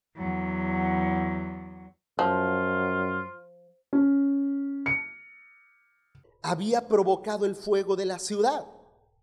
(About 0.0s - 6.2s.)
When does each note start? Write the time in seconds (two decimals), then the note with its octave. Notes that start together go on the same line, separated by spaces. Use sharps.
0.16 E2 F#3
2.19 F#2 F3 F4
3.93 C#4
4.86 C#7